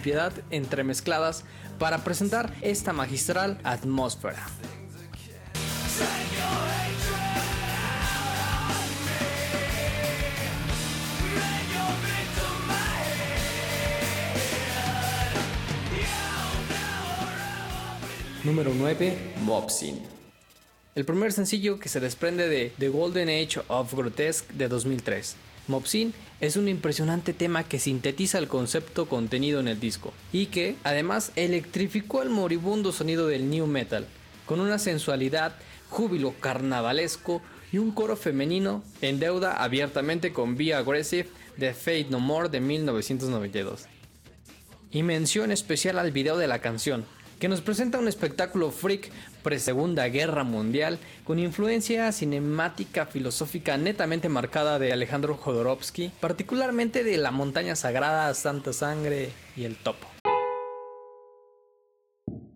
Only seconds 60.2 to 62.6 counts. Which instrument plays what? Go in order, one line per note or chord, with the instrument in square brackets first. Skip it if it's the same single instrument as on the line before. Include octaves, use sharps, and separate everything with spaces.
[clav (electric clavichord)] G#4 B4 A5